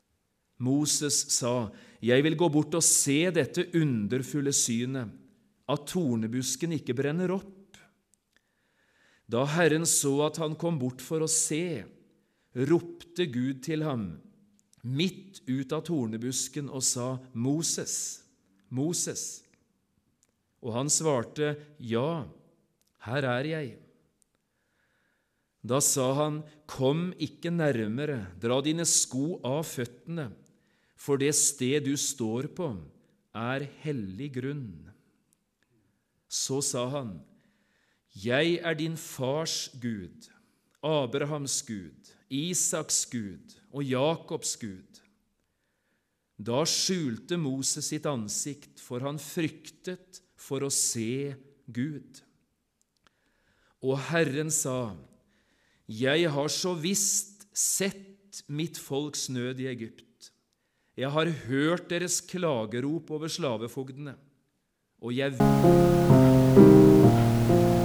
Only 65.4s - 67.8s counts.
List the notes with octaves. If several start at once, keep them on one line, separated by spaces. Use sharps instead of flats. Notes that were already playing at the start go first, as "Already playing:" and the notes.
Already playing: C#3 G#3
F3
C3
D#3 G3
A#2
F3